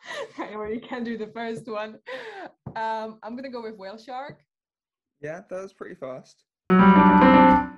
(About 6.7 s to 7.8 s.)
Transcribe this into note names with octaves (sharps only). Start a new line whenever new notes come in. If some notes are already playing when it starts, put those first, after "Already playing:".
Already playing: F#3
G3
D4
D4
C4
D4